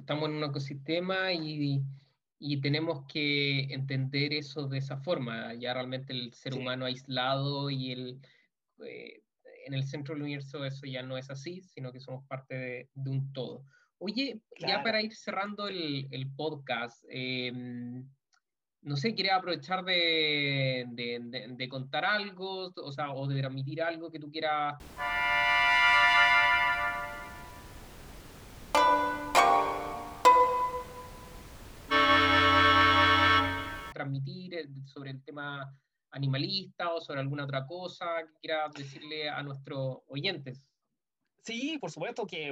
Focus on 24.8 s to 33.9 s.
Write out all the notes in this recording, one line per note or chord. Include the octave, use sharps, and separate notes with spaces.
D4 D5 F5 B5
D4 B4
D3 A#3 G4 C#6
B4
F#2 D#4 A4 D5 C#6